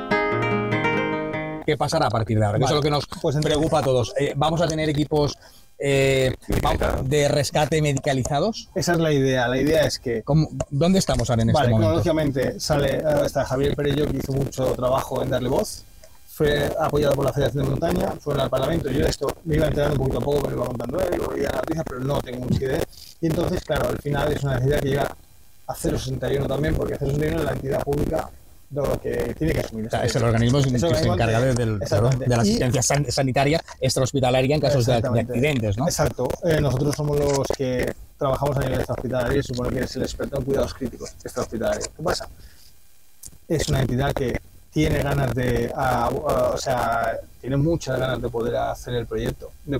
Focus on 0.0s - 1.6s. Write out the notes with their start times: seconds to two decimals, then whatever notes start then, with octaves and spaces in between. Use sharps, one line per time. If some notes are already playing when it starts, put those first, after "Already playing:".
Already playing: G#3 C4 F4
0.11 D#4 G#4
0.32 A#2
0.42 A#4
0.51 G#3
0.72 D#3 C5
0.84 A#4
0.93 G#3 C5
1.12 D#4
1.33 D#3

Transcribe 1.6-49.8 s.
¿Qué pasará a partir de ahora? Vale. eso es lo que nos Pues preocupa a todos. Eh, ¿Vamos a tener equipos eh, de rescate medicalizados? Esa es la idea. La idea es que ¿Cómo- ¿Dónde estamos ahora en este Vale, momento? cronológicamente sale, eh, está Javier Perello que hizo mucho trabajo en darle voz. Fue apoyado por la Federación de Montaña, fueron al Parlamento. Yo de esto me iba enterando un poquito a poco, me lo iba contando él, oía la noticia, pero no tengo mucha idea. Y entonces, claro, al final es una necesidad que llega 061 también, porque 061 es la entidad pública de lo que tiene que asumir. O sea, es el organismo que Es el se encarga que- de, exactamente. de la Y- asistencia san- sanitaria extrahospitalaria en casos de, de accidentes, ¿no? Exacto. Eh, nosotros somos los que trabajamos a nivel extrahospitalario y supone que eres el experto en cuidados críticos extrahospitalarios. ¿Qué pasa? Es una entidad que tiene ganas de, ah, o sea, tiene muchas ganas de poder hacer el proyecto, de